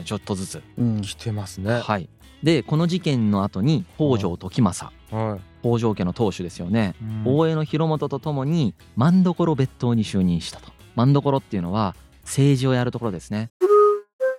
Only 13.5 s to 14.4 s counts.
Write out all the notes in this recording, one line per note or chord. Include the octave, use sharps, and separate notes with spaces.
F#4
G#4
C5